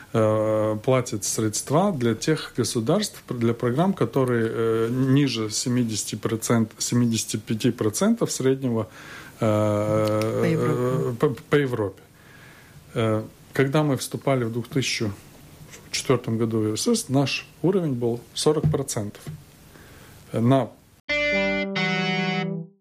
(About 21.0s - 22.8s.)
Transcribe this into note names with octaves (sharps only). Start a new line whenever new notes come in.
G#1 D4
G3
E3 F#3 F#4